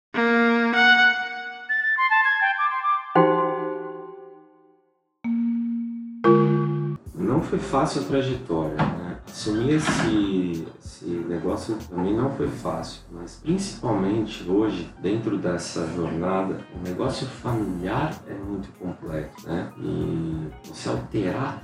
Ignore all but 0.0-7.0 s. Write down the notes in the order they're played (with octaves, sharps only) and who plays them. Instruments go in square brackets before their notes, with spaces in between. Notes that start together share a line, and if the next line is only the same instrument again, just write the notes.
[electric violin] A#3
F#5
[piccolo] A6
A6
C6
A5
G#6
G5
D6
C6
D6
[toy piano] D#4 F#4 G4 C5 G5 C6
[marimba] A#3
[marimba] D3 G#3 [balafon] F4 A#4